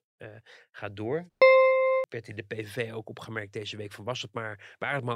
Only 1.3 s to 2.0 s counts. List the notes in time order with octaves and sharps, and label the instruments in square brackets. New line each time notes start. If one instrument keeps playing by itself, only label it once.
[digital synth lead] C5